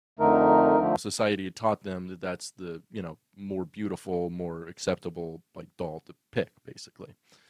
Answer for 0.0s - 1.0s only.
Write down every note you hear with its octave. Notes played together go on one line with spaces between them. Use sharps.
F2 D3 A3 D#4 A#4
D3 F3 A3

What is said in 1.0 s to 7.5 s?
society had taught them that that's the you know more beautiful, more acceptable like doll to pick, basically.